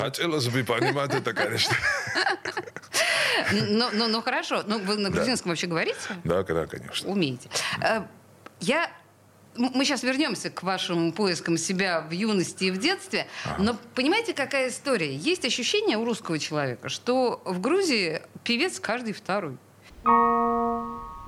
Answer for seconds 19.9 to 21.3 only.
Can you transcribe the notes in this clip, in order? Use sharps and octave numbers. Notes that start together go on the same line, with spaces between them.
A#3 A#5 C#6 D#6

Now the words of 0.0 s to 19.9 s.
Хотелось бы понимать это, конечно. Но, но, но хорошо. Ну, вы на грузинском вообще говорите? Да, да, конечно. Умеете. Э, Я... Мы сейчас вернемся к вашим поискам себя в юности и в детстве. Но понимаете, какая история? Есть ощущение у русского человека, что в Грузии певец каждый второй.